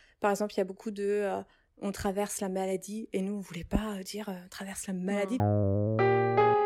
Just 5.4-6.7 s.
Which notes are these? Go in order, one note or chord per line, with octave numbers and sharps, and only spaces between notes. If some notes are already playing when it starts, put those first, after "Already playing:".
Already playing: G#2
G2
G#2
A2
A#2 G4
G#4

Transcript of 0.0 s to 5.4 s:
par exemple il y a beaucoup de euh, on traverse la maladie. Et nous on voulait pas dire on traverse la maladie.